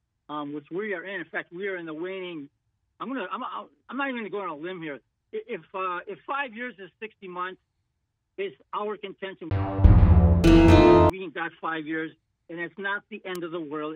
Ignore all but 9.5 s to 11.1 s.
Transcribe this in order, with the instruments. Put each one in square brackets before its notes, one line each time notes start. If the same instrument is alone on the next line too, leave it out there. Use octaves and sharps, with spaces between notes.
[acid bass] G2
[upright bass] F2 [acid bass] G#2
[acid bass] D2
[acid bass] D#1 [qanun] E3 A#3
[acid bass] F2 [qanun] A3 D#4 F4